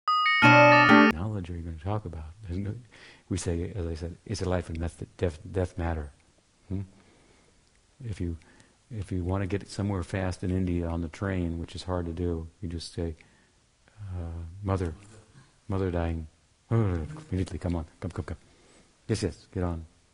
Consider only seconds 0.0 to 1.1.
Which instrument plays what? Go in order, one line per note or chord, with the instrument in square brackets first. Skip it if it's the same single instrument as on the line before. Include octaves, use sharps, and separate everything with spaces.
[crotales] D#6
A#6 C#7
[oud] B2 D4 C#5 [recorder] A5 [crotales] F6 D#7
[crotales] D6 A6 A#6
[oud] A3 G4 [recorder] D4 [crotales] F6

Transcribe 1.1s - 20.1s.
knowledge are you going to talk about? We say, as I said, it's a life and death, death, death matter. Hmm? If you if you want to get somewhere fast in India on the train, which is hard to do, you just say, uh, "Mother, Mother dying. Oh, immediately, come on, come, come, come. Yes, yes, get on.